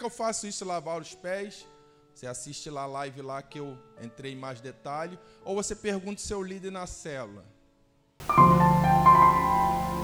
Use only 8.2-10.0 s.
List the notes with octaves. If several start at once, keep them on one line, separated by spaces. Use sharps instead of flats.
D6
D2 D3 F3 C6
A5
G5
C6
B5
C6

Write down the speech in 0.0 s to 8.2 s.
eu faço isso, lavar os pés, você assiste lá a live lá que eu entrei em mais detalhe, ou você pergunta seu líder na célula.